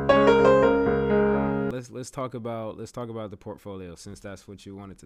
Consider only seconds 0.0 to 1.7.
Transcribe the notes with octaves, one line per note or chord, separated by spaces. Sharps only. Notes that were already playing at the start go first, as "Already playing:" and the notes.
Already playing: C#2
C#4 C#5
G#3
A#4
C#3
C5
C#2 A#4
C#2
G#3
C#3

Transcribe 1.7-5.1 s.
Let's let's talk about let's talk about the portfolio since that's what you wanted to